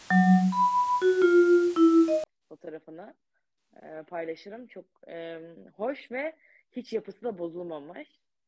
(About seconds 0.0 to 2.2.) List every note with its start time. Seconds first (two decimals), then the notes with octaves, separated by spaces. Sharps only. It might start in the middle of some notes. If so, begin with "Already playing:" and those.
0.10 F#3
0.52 B5
1.02 F#4
1.22 F4
1.76 E4
2.08 D#5